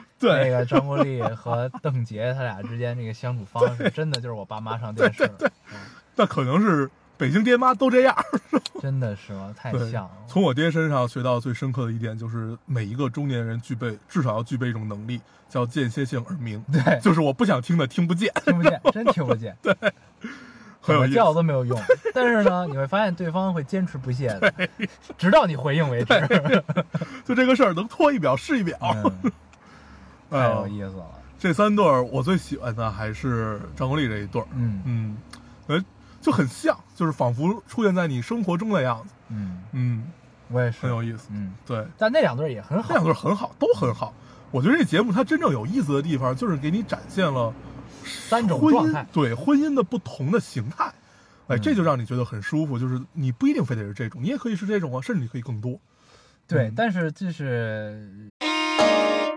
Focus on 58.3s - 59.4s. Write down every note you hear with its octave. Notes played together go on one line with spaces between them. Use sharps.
D#4 F4
G#3 A#3 D4 G#4 D#5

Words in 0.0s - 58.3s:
对那个张国立和邓婕他俩之间这个相处方式，真的就是我爸妈上电视了，那可能是北京爹妈都这样。真的是吗？太像了，，从我爹身上学到最深刻的一点就是，每一个中年人具备至少要具备一种能力，叫间歇性耳鸣。对。就是我不想听的听不见，听不见，真听不见， 对，怎么。叫都没有用。但是呢，你会发现对方会坚持不懈的，直到你回应为止，就这个事儿能拖一秒是一秒。太有意思了，这三对儿我最喜欢的还是张国立这一对儿，嗯。嗯，呃，就很像，就是仿佛出现在你生活中的样子，嗯，嗯，我也是，很有意思。嗯，对，但那两对也很好那两，对儿很好，都很好。我觉得这节目它真正有意思的地方，就是给你展现了三种婚状态，姻对婚姻的不同的形态，哎，嗯这就让你觉得很舒服。就是你不一定非得是这种，你也可以是这种啊，甚至你可以更多。对，嗯但是就是